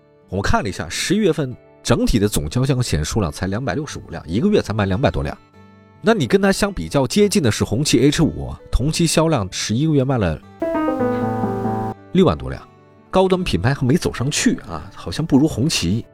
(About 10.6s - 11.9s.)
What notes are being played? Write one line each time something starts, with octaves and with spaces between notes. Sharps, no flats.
E4
D#4
C4
A2 B3
A2
G3
A2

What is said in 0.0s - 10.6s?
我们看了一下，十一月份整体的总交强险数量才两百六十五辆，一个月才卖两百多辆。那你跟它相比较接近的是红旗 H 五，同期销量十一个月卖了